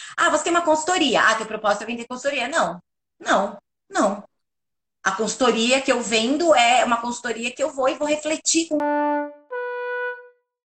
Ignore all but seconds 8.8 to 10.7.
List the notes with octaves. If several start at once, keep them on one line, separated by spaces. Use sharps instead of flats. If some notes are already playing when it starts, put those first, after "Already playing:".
Already playing: D4
B4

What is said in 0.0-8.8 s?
ah, você tem uma consultoria. Ah, teu propósito é vender consultoria. Não, não, não. A consultoria que eu vendo é uma consultoria que eu vou e vou refletir com